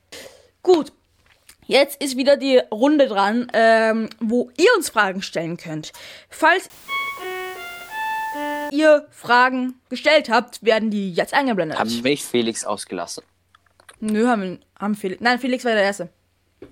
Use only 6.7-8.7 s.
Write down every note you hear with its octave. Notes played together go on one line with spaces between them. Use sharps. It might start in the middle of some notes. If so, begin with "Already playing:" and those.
C#6
F#4
F5
A5
D4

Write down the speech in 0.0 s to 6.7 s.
Gut, Jetzt ist wieder die Runde dran, ähm, wo ihr uns Fragen stellen könnt. Falls